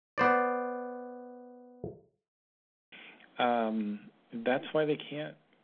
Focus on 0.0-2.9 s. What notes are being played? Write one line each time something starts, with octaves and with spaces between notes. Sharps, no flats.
B3 C5 D5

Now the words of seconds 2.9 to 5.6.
Um, that's why they can't